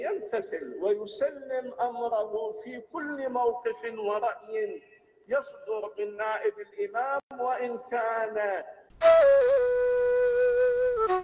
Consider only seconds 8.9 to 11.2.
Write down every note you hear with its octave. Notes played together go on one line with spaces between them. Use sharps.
E5
C#5
B4
C#5
B4
A4
F#4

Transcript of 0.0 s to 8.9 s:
يمتثل ويسلم أمره في كل موقف ورأي يصدر من نائب الإمام وإن كان